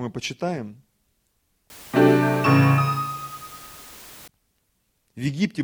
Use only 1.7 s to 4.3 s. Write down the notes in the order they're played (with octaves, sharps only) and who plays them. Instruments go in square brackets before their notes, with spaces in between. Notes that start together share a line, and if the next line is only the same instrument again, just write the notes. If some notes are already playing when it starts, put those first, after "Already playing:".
[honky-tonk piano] C3 F#3 A3 D4 G4
A1 C#3 C#6 E7
D#6